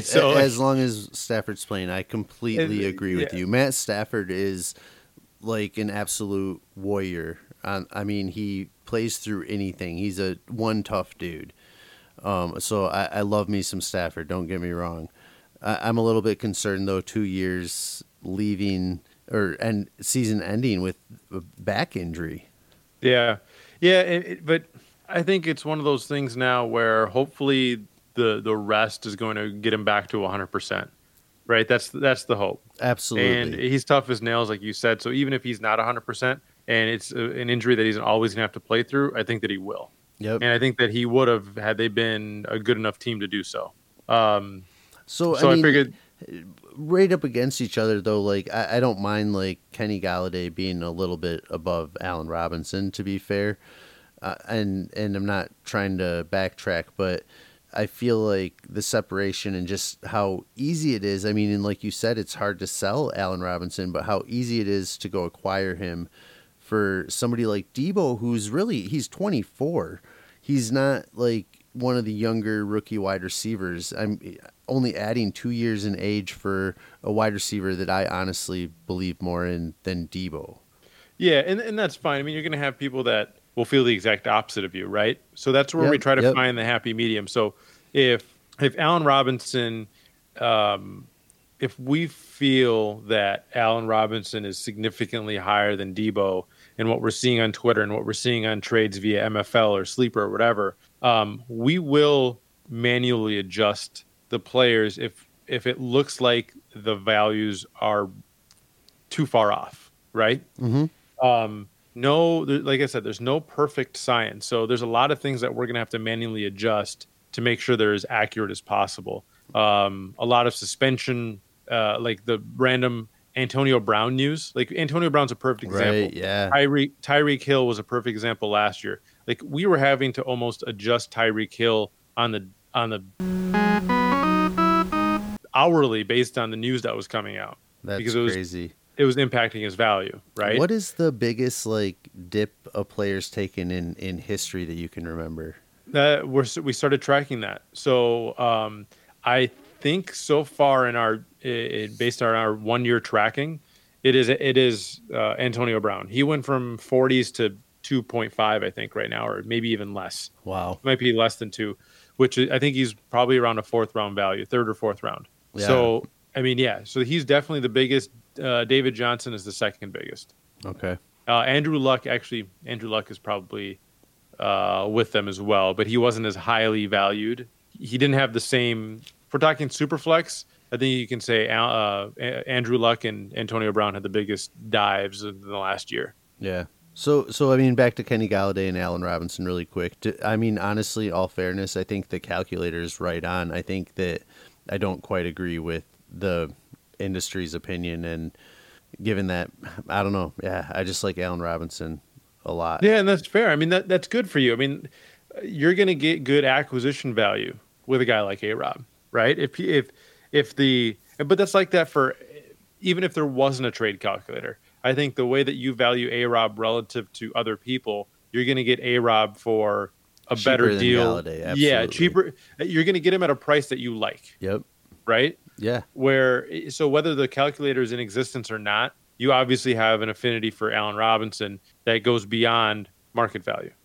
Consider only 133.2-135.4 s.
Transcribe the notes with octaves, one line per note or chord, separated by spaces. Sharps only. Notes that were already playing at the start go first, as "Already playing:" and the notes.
Already playing: F#3
G#3
B3
C#4
F#3 D#4
F#3 E4
G#3 D#4